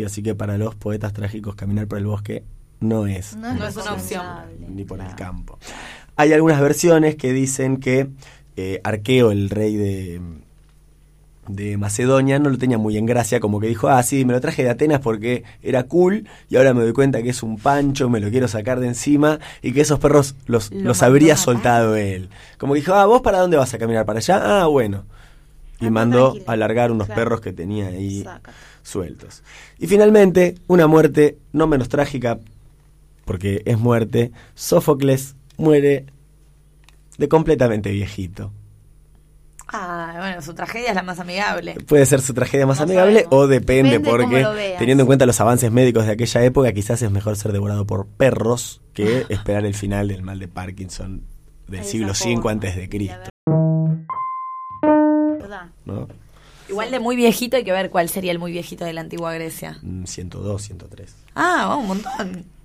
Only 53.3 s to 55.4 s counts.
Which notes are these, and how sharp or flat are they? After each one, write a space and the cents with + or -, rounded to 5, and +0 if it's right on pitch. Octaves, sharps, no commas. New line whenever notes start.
D#3 +45
C6 -10
D#4 -45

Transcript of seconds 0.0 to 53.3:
Así que para los poetas trágicos caminar por el bosque no es No, No es una opción. ni por el campo. Hay algunas versiones que dicen que eh, Arqueo, el rey de, de Macedonia, no lo tenía muy en gracia, como que dijo, ah, sí, me lo traje de Atenas porque era cool y ahora me doy cuenta que es un pancho, me lo quiero sacar de encima y que esos perros los, Lo los mandó habría soltado él. Como que dijo, ah, ¿vos para dónde vas a caminar? ¿Para allá? Ah, bueno. Y Anda mandó tranquila. a largar unos Claro. perros que tenía ahí sueltos. Y finalmente, una muerte no menos trágica, porque es muerte, Sófocles muere de completamente viejito. Ah, bueno, su tragedia es la más amigable. Puede ser su tragedia más No amigable sabemos. o depende, porque teniendo en cuenta los avances médicos de aquella época, quizás es mejor ser devorado por perros que esperar el final del mal de Parkinson del De siglo V antes de la Cristo.